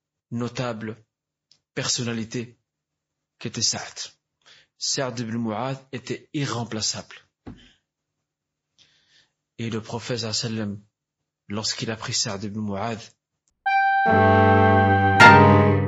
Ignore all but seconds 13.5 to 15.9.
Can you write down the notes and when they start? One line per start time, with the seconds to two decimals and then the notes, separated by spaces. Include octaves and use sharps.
13.66 G5
14.07 G2 A3
15.20 G2 C#3 G#3 A#4 F5 A5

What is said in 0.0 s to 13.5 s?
notable, personnalité, qui était Saad. Saad ibn Mu'adh était irremplaçable. Et le prophète Lorsqu'il apprit Saad ibn Mu'adh,